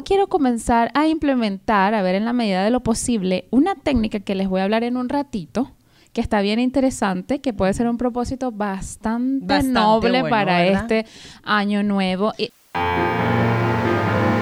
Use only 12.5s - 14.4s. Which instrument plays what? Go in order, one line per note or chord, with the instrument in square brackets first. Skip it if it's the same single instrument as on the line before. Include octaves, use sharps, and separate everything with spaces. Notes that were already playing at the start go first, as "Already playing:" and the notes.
[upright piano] F2 [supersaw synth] A#2
[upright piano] F3
F#1
F#1
[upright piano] F2 [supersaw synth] G#2
[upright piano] F3
[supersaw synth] A#2
[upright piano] F#1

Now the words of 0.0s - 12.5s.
quiero comenzar a implementar, a ver en la medida de lo posible, una técnica que les voy a hablar en un ratito, que está bien interesante, que puede ser un propósito bastante, Bastante noble bueno, para ¿verdad? este año nuevo. Y-